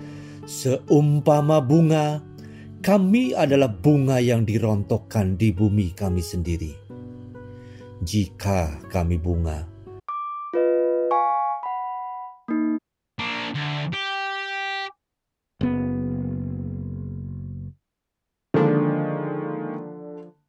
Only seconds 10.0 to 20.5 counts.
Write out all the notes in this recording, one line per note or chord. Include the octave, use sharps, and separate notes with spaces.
D6
F4 B4 D#5
F5 G#5 C#6
F#5 B5
A#3 D#4
A#3 D4
D2
G4
F#1 B3
D3 D#3 F3 G#3 A#3 D4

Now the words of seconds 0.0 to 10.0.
Seumpama bunga, kami adalah bunga yang dirontokkan di bumi kami sendiri. Jika kami bunga,